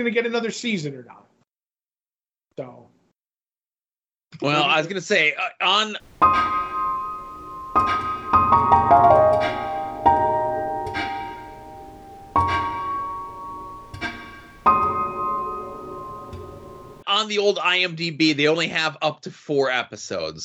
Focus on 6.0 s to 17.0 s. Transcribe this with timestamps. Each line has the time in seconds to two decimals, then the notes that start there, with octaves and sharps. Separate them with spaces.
6.22 C6 D#6
7.76 C6 D#6
8.33 C6 D#6
8.52 A#5 C#6
8.72 G5 A#5
8.91 F5 G#5
9.04 F5
9.10 D#5 G5
10.06 G5 A#5
12.36 A#5 C#6
14.66 C6 D#6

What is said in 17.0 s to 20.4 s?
on the old IMDb, they only have up to four episodes,